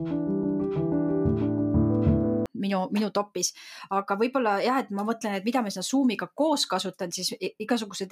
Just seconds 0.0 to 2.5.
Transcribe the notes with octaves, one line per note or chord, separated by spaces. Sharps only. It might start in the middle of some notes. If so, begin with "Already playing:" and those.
Already playing: E3
D4
G3
D4
G4
E3
D4
G4
A2
D4
D4
A2
B3
A2
B3